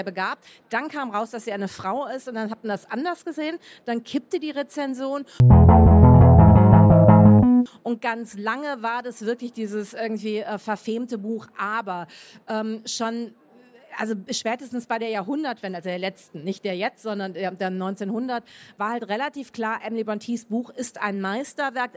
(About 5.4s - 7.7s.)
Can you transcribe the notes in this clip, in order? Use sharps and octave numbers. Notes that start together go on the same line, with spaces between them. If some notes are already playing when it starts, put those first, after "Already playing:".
Already playing: B2
E2 G#3
E2 A3
E2
G#3
B2
E3
E2
G#2 E3
G#3
G#2 F#3
G#2 E3
G#2 E3
G#2 E3
G#2 G#3
B3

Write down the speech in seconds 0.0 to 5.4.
begabt. Dann kam raus, dass sie eine Frau ist und dann hat man das anders gesehen. Dann kippte die Rezension